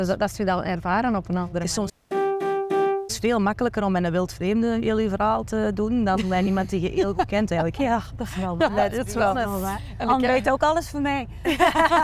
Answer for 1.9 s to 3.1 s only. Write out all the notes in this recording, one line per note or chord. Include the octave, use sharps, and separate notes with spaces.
G4
G4
G4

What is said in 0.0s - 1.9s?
is, dat ze dan ervaren op een andere Het is manier.